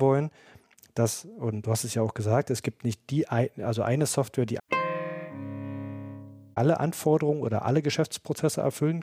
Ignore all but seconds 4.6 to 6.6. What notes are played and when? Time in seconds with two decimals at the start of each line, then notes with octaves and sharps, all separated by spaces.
4.72 D#3 F3 C5
5.34 G#2 C#3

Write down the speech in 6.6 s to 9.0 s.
alle Anforderungen oder alle Geschäftsprozesse erfüllen